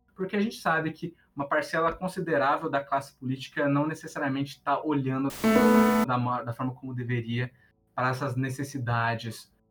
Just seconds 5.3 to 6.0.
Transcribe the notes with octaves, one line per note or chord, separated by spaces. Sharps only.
A3
B3
A3